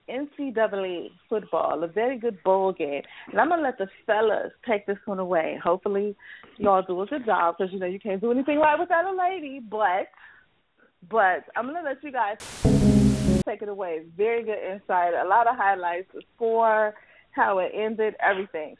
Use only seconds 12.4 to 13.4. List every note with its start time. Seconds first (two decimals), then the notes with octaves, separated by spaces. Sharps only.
12.65 C#3 G#3 A3 B3
12.81 C2 C3 G#3
13.26 C#2 F#3